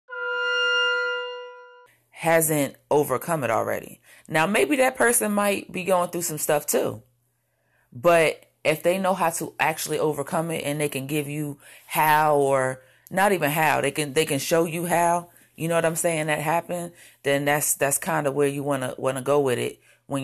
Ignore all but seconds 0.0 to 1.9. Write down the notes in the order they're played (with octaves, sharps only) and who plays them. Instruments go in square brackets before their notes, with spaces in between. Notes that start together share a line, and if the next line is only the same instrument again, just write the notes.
[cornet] B4 [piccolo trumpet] F6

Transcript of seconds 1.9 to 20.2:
hasn't overcome it already. Now, maybe that person might be going through some stuff too. But if they know how to actually overcome it and they can give you how or not even how, they can they can show you how, you know what I'm saying, that happened, then that's that's kind of where you want to want to go with it when